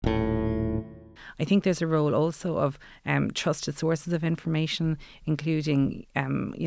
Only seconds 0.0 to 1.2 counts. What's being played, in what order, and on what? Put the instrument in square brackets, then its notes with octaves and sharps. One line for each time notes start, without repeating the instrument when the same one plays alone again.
[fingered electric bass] D#1 A2